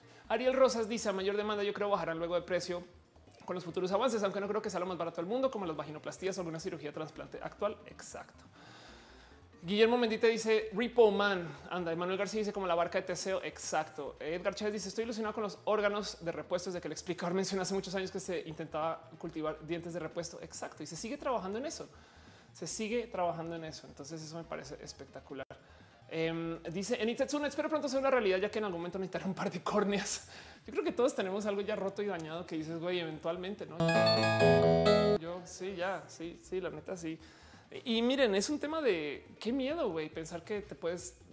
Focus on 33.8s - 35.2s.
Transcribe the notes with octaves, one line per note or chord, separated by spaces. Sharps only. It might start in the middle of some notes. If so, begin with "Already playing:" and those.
Already playing: E3
G#5
A2
A5
A2
G#5
E2 G#5
E2
G#3 E5